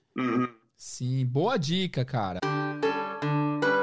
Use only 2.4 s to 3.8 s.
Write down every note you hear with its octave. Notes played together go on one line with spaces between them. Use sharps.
D3 G4
G3 C#4 A4
D3
G3 C#4 B4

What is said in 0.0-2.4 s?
Uhum. Sim, boa dica, cara.